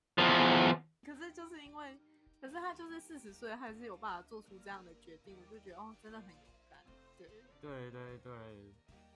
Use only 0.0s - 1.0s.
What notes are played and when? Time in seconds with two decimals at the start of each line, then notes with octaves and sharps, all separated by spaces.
0.18 E2 F3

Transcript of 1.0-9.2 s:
可是就是因为，可是他就是四十岁，还是有办法做出这样的决定，我就觉得哦，真的很勇敢。对，对对对，